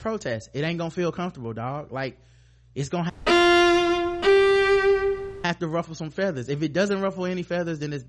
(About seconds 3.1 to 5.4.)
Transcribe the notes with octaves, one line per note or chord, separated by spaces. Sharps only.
F4
G4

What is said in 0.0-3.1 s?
protest. It ain't gonna feel comfortable dog. Like it's gonna